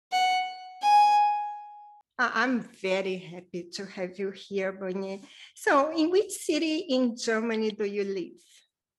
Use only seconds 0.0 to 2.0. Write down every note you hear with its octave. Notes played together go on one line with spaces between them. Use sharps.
F#5
G#5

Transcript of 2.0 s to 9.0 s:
I'm very happy to have you here, Bunye. So, in which city in Germany do you live?